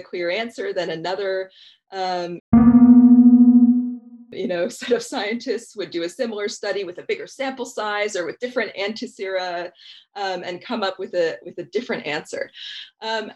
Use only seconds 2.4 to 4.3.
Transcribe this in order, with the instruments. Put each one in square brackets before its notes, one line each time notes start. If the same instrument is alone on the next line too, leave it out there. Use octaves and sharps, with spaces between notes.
[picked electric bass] A#3 B3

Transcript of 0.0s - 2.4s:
a clear answer, then another um,